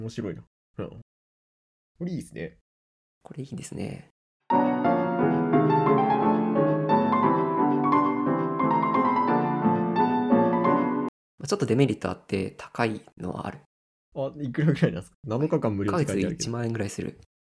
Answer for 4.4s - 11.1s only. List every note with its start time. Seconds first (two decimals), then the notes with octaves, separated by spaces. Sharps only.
4.50 B2 F#3 B3 D4 A#5
4.67 F#5
4.84 F3 A#3 C#4 F5
5.19 E3 G#3 B3
5.53 C3 D#3 G#3 F5
5.70 A5
5.86 C#3 F#3 A3 C6
5.98 G5
6.10 G#5
6.21 F3 A3 D4
6.55 D#3 G#3 C#4
6.89 A2 F#3 B3 A5
7.12 C6
7.23 E3 G3 C4 B5
7.57 D3 G3 B3 D4
7.84 C#6
7.92 B2 G3 B3 D4 C6
8.26 E3 G3 C4
8.59 E3 A3 C4 C6
8.71 A#5
8.82 C6
8.94 B2 G#3 C4 C6
9.05 B5
9.16 B5
9.28 D3 F3 A#3 D4 A5
9.62 A#2 F3 A3
9.96 B2 G#3 B3 A5
10.30 A#2 F3 A#3 C#4
10.53 B5
10.64 C#3 F#3 B3 D4 C6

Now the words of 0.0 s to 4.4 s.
面白いな。うん。これいいですね。これいいですね。